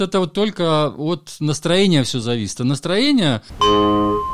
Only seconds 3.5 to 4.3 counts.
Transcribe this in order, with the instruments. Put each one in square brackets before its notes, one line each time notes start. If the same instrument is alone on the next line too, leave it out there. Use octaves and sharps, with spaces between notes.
[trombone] G#2 [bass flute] G#4 [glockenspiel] C6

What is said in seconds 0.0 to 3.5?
это вот только от настроения все зависит. А настроение